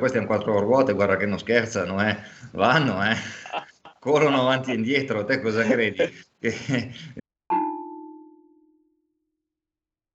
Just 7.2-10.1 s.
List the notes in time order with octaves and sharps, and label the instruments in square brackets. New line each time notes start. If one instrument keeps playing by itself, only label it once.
[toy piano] D4 D#4 F4 A5